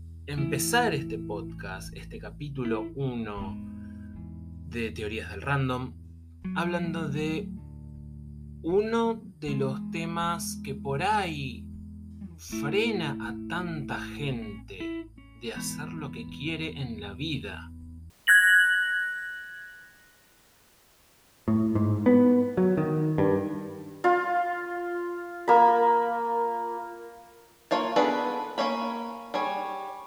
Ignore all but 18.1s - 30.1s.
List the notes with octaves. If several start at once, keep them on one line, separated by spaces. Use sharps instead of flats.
F#6 G#6 A#6 F#7
A2
G#2
B3
F#3
D#3
G2
F4
A#3 B5
A#3 F4 C#5 A5
B3 D4 G#4 A4 B4
A#3 C#4 C#5 B5
G3 G#4 C#5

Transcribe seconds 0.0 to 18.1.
empezar este podcast, este capítulo 1 de Teorías del Random, hablando de uno de los temas que por ahí frena a tanta gente de hacer lo que quiere en la vida,